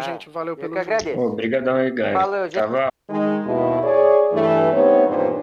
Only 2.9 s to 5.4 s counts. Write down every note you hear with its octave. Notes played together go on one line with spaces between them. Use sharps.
D#3 G#3 D#4
D#2 B2 E4
G#4 C#5 D5
G2 E3 A3
G3 B3 C4 D#4 C#5
E2 G2 A#2 D#3 D4 C5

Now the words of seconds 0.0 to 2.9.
ah, gente. Valeu pelo que agradeço. Obrigadão aí, Gaio. Valeu, gente. Tava